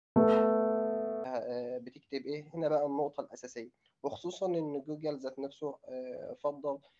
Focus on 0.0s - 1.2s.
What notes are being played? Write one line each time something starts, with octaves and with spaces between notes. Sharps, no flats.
A3 B3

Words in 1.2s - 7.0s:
بتكتب إيه. هنا بقى النقطة الأساسية. وخصوصا إن جوجل ذات نفسه فضل